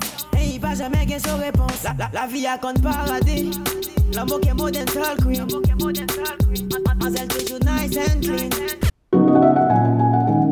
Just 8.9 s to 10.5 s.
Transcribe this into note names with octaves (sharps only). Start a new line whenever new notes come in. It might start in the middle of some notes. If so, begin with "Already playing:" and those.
C#3 F#3 B3 D#4 F#4
D#5
F#5
E5
F#5
A#2 F#3 C#4 G#5
G#5
G#5
F#5
D#3 G#3 C#4 F#5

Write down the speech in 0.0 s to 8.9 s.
Et il va jamais gagner sans réponse. La, la, la vie a compte paradis. L'amour qui est modern soul queen. Mademoiselle toujours nice and clean.